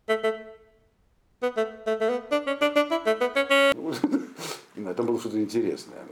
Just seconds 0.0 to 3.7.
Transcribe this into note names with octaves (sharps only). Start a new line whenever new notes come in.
A3
A3
B3
A3
A3
A3
B3
D4
C#4
D4
D4
E4
A3
B3
C#4
C#4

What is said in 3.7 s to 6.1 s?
Ну, там было что-то интересное.